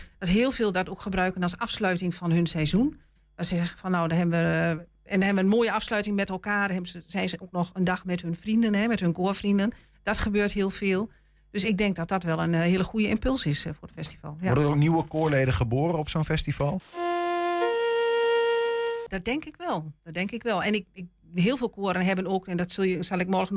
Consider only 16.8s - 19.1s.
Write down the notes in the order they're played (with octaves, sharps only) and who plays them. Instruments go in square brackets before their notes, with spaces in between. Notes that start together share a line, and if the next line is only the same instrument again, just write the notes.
[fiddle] F4
A#4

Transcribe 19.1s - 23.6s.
Dat denk ik wel. Dat denk ik wel. En ik, ik, heel veel koren hebben ook, en dat zul je, zal ik morgen